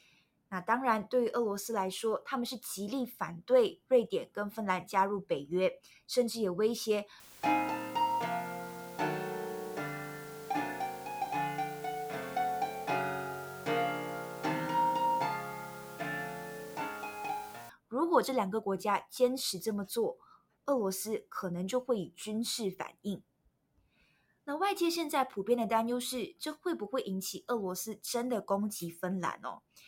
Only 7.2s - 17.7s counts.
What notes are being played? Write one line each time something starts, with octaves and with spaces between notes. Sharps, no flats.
A#2 G3 C4 D#4 G#5
A5
A#5
C3 F3 A#3
G#2 D#3 F#3 A3 A5
F2 D3 G3
G5
C3 D#3 F#3 A#3 D4 G#5
G5
G#5
G5
F2 D3 F3 G#5
G5
F#5
F#2 C#3 A3 C4
F#5
G5
F#2 C#3 F#3 G#5
C#3 F3 A#3 D4
E2 C3 D#3 G3 C4 A5
A#5
A#5
C#3 F3 G#3 A5
F2 D3 F3 A3 C#4
G#2 E3 G#3 C#4 A5
G#5
G#5
G5
A#2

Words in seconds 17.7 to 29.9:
如果这两个国家坚持这么做。俄罗斯可能就会以军事反应。那外界现在普遍的担忧是，这会不会引起俄罗斯真的攻击芬兰哦？